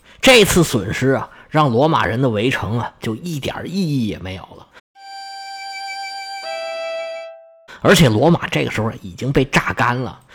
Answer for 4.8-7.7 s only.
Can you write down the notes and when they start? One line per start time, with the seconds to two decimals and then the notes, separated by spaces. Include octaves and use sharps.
5.01 G5 D7
6.44 E5